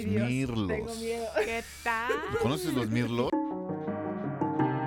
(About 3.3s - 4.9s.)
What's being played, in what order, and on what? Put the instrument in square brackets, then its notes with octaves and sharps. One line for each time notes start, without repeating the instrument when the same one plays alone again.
[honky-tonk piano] C#4 [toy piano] D#4
[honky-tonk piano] F#3
D#3
G#2
F#3
C#3
[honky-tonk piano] D#3 [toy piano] D#4
[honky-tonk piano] C3 [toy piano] D#4